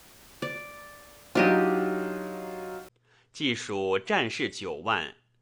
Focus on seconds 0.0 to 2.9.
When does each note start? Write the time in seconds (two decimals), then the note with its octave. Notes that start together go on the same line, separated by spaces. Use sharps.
0.42 D5
1.35 F#3 D4 D#4 F4 G4 D#5